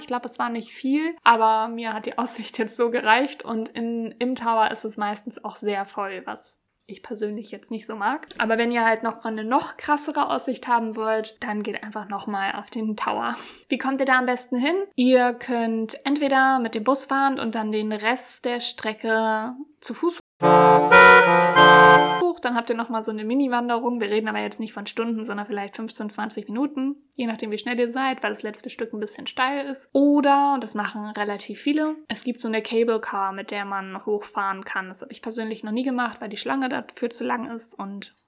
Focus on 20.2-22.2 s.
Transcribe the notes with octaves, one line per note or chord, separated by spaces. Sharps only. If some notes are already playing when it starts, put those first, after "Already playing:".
D3 F3
F#3 A#4 B4
F3
D3 F3 C6 G6